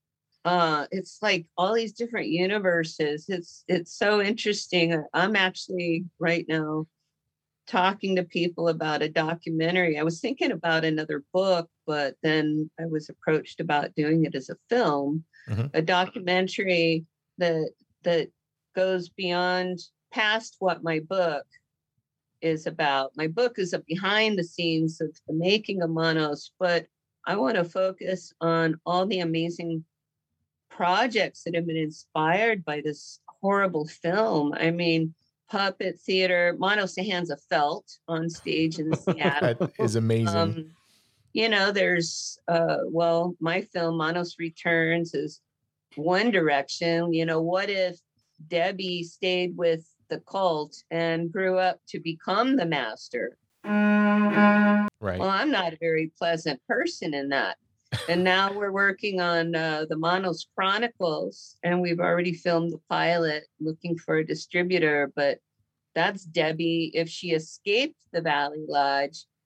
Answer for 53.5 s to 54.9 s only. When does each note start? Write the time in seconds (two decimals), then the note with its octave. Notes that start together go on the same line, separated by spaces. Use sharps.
53.65 G#3
54.31 G#3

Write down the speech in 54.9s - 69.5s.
right. Well, I'm not a very pleasant person in that. And now we're working on uh, the Manos Chronicles, and we've already filmed the pilot, looking for a distributor. But that's Debbie if she escaped the Valley Lodge,